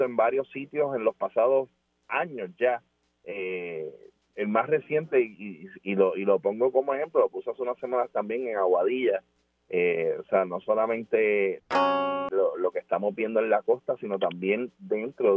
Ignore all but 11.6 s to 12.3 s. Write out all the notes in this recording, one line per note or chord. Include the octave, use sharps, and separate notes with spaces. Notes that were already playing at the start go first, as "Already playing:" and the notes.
C3 F#3 C#4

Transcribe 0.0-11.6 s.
en varios sitios en los pasados años ya eh, el más reciente y, lo, y lo pongo como ejemplo lo puse hace unas semanas también en Aguadilla eh, o sea no solamente